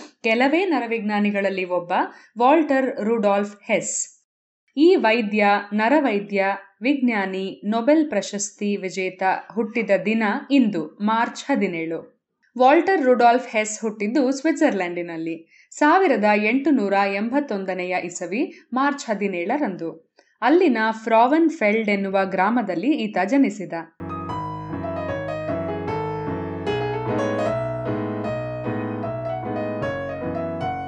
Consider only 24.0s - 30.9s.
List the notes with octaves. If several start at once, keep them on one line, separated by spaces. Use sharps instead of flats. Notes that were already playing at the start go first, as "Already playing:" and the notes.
Already playing: F#2 E3
D#6
G#1 B5
F#2 E3
E5
D#5
G#1 C#5
D#5
F#2 E3 E5
G#4
G#1 A4
F#2 E3
B1 G#4
G#4
A4
A2 G#3 B3 D#4
C#5
D#5
B1 E5
A2 G#3 B3 D#4
B1 D#5
A2 G#3 B3 D#4
B1 E5
E5
F#5
A2 G#3 B3 D#4
D#5
F#1 C#5
D#5
F#2 E3 B3
E5
F#1 F#5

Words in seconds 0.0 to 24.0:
ಕೆಲವೇ ನರವಿಜ್ಞಾನಿಗಳಲ್ಲಿ ಒಬ್ಬ ವಾಲ್ಟರ್ ರುಡಾಲ್ಫ್ ಹೆಸ್. ಈ ವೈದ್ಯ, ನರವೈದ್ಯ, ವಿಜ್ಞಾನಿ, ನೊಬೆಲ್ ಪ್ರಶಸ್ತಿ ವಿಜೇತ ಹುಟ್ಟಿದ ದಿನ ಇಂದು, ಮಾರ್ಚ್ ಹದಿನೇಳು. ವಾಲ್ಟರ್ ರುಡಾಲ್ಫ್ ಹೆಸ್ ಹುಟ್ಟಿದ್ದು ಸ್ವಿಟ್ಜರ್ಲೆಂಡಿನಲ್ಲಿ. ಸಾವಿರದ ಎಂಟುನೂರ ಎಂಬತ್ತೊಂದನೆಯ ಇಸವಿ ಮಾರ್ಚ್ ಹದಿನೇಳರಂದು. ಅಲ್ಲಿನ ಫ್ರಾವನ್ ಫೆಲ್ಡ್ ಎನ್ನುವ ಗ್ರಾಮದಲ್ಲಿ ಈತ ಜನಿಸಿದ.